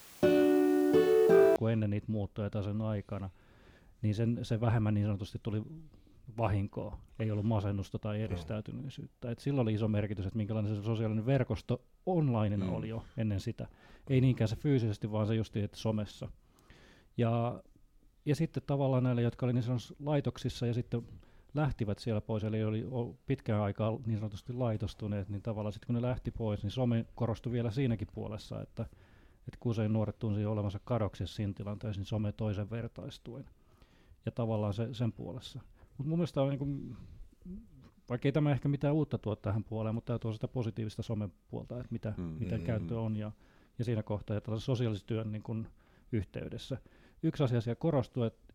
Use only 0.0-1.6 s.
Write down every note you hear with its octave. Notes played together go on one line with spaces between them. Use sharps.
D4 F#4
F#4 A4
E4 G4